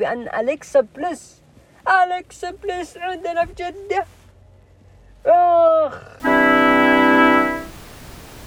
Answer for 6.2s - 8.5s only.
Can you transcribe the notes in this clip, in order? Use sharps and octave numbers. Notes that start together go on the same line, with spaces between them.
E3 G3 C4 D4 E4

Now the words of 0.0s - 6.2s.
بأن أليكسا بليس أليكسا بليس عندنا في جدة. آخ